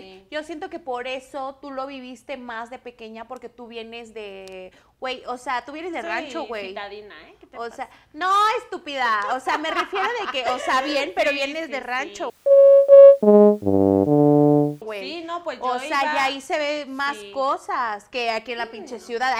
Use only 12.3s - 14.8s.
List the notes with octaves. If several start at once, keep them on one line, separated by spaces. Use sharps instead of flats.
C#5
C#5
G#3
G2
D3